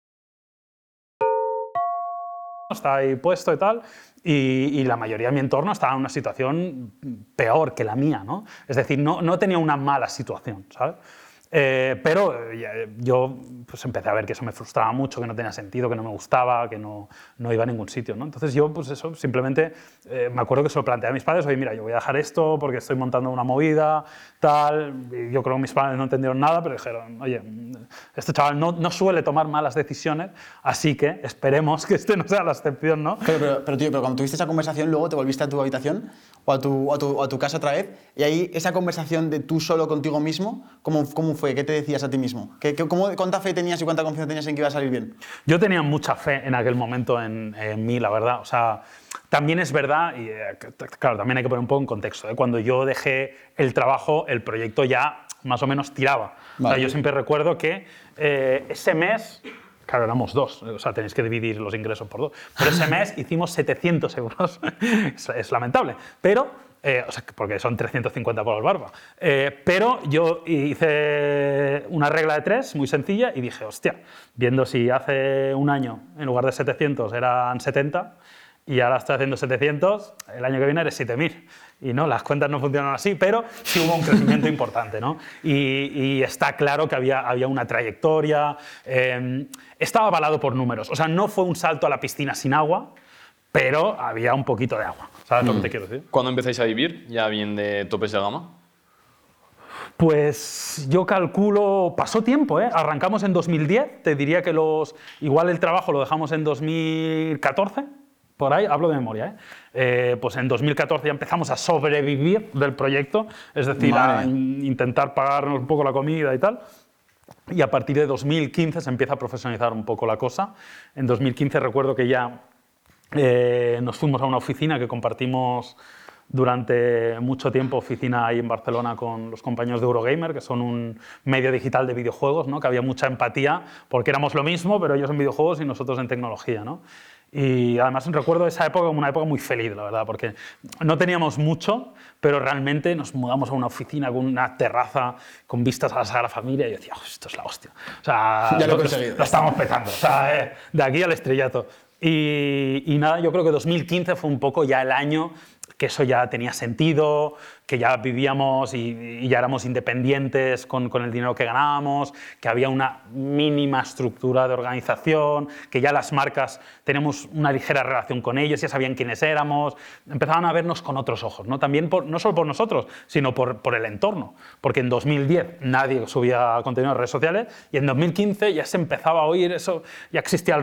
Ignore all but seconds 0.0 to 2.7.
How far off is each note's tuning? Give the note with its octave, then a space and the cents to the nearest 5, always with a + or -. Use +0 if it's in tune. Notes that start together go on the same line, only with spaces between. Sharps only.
A4 +0 C5 +0 A#5 -30
F5 +0 C#6 +0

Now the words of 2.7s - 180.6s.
Está ahí puesto y tal. Y, la mayoría de mi entorno estaba en una situación peor que la mía, ¿no? Es decir, no, no tenía una mala situación, ¿sabes? Eh, pero eh, yo pues, empecé a ver que eso me frustraba mucho, que no tenía sentido, que no me gustaba, que no, no iba a ningún sitio. ¿no? Entonces yo, pues eso, simplemente eh, me acuerdo que se lo planteé a mis padres, oye, mira, yo voy a dejar esto porque estoy montando una movida, tal. Y yo creo que mis padres no entendieron nada, pero dijeron, oye, este chaval no, no suele tomar malas decisiones, así que esperemos que este no sea la excepción, ¿no? Pero, pero, pero, tío, pero cuando tuviste esa conversación, luego te volviste a tu habitación o a tu, a tu, a tu casa otra vez, y ahí esa conversación de tú solo contigo mismo, ¿cómo, cómo fue? ¿Qué te decías a ti mismo? ¿Qué, qué, cómo, ¿Cuánta fe tenías y cuánta confianza tenías en que iba a salir bien? Yo tenía mucha fe en aquel momento en, en mí, la verdad. O sea, también es verdad, y eh, claro, también hay que poner un poco en contexto. ¿eh? Cuando yo dejé el trabajo, el proyecto ya más o menos tiraba. Vale. O sea, yo siempre recuerdo que eh, ese mes Claro, éramos dos, o sea, tenéis que dividir los ingresos por dos. Pero ese mes hicimos 700 euros. es, es, lamentable. Pero eh, o sea, porque son 350 por barba. Eh, pero yo hice una regla de tres muy sencilla y dije, hostia, viendo si hace un año en lugar de 700 eran 70 y ahora estoy haciendo 700, el año que viene eres 7000. Y no, las cuentas no funcionan así, pero sí hubo un crecimiento importante. ¿no? Y, está claro que había, había una trayectoria, eh, estaba avalado por números. O sea, no fue un salto a la piscina sin agua, pero había un poquito de agua. ¿Sabes lo que te quiero decir? ¿Cuándo empezáis a vivir? ¿Ya bien de topes de gama? Pues yo calculo, pasó tiempo, ¿eh? arrancamos en 2010, te diría que los, igual el trabajo lo dejamos en 2014, por ahí, hablo de memoria, ¿eh? Eh, pues en 2014 ya empezamos a sobrevivir del proyecto, es decir, a intentar pagarnos un poco la comida y tal. Y a partir de 2015 se empieza a profesionalizar un poco la cosa. En 2015 recuerdo que ya eh, nos fuimos a una oficina que compartimos durante mucho tiempo, oficina ahí en Barcelona con los compañeros de Eurogamer, que son un medio digital de videojuegos, ¿no? que había mucha empatía, porque éramos lo mismo, pero ellos en videojuegos y nosotros en tecnología. ¿no? Y además recuerdo esa época como una época muy feliz, la verdad, porque no teníamos mucho, pero realmente nos mudamos a una oficina con una terraza con vistas a la Sagrada Familia y yo decía, esto es la hostia. O sea, ya lo, lo, lo estamos petando. O sea, eh, de aquí al estrellato. Y, nada, yo creo que 2015 fue un poco ya el año que eso ya tenía sentido, que ya vivíamos y, ya éramos independientes con, con, el dinero que ganábamos, que había una mínima estructura de organización, que ya las marcas teníamos una ligera relación con ellos, ya sabían quiénes éramos, empezaban a vernos con otros ojos, ¿no? También por, no solo por nosotros, sino por, por el entorno, porque en 2010 nadie subía contenido en redes sociales y en 2015 ya se empezaba a oír eso, ya existía el